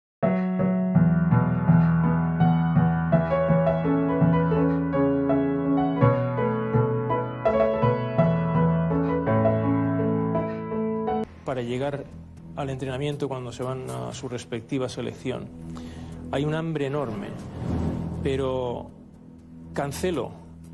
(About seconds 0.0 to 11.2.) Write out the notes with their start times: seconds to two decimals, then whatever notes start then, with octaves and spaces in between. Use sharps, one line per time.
0.23 F#3 E5
0.59 F#3
0.95 E2
1.31 B2
1.68 E2
2.03 B3
2.40 E2 F#5
2.76 E2
3.12 E3 E5
3.31 C#5
3.48 E3 C#5
3.66 E5
3.84 C#4 A4
4.09 B4
4.21 E2
4.33 B4
4.51 A4
4.56 C#4 B4
4.93 C#3 C#5
5.29 C#3 E5
5.65 C#4
5.77 F#5
5.96 B4
6.01 B2 C#5
6.37 A3 B4
6.73 B2 A4
7.09 E4 B4
7.45 A3 E5
7.53 C#5
7.60 E5
7.74 A4
7.82 B2 B4
8.18 E2 E5
8.54 E2 B4
8.90 C#4 A4
9.08 B4
9.27 A2 C#5
9.45 E5
9.63 C#4
9.99 A3
10.35 E4
10.71 A3
11.07 A3 F#5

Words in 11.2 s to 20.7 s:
para llegar al entrenamiento cuando se van a su respectiva selección. Hay un hambre enorme, pero Cancelo,